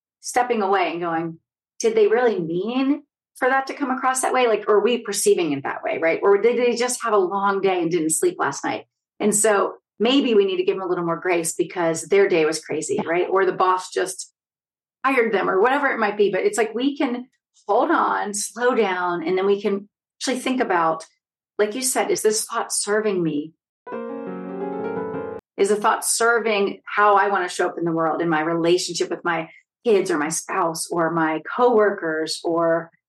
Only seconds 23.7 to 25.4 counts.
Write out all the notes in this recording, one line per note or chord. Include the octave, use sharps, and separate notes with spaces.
B4
A#3 A#4 C5
C#4
F#3
C#4 G4
C#4 G#4
A4
A2
A#4
F#2 A4 B4
F#2 A#4 C5